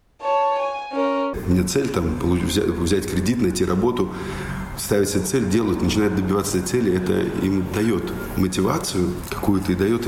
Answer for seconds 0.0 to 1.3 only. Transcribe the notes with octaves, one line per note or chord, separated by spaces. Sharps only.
C#5 A5
G#5
C#4 A#4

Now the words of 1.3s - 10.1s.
У меня цель там взять, кредит, найти работу, ставить себе цель, делают, начинают добиваться этой цели, это им дает мотивацию какую-то и дает